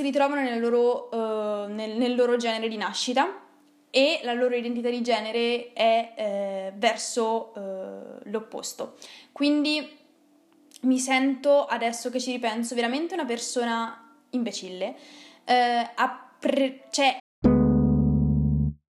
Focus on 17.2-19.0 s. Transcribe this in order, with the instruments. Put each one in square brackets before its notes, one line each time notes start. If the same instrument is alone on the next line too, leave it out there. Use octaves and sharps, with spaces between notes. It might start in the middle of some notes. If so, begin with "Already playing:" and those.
[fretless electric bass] D2 G#3 B3